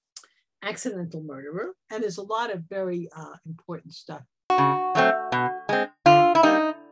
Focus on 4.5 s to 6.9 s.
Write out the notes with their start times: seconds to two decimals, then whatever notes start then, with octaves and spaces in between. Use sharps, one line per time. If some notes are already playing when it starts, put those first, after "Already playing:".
Already playing: F#4
4.58 C#3
4.95 F#3 A3 C4
5.32 B2
5.69 G#3 C4
6.06 D3 F4
6.35 E4
6.43 G3 A#3 D#4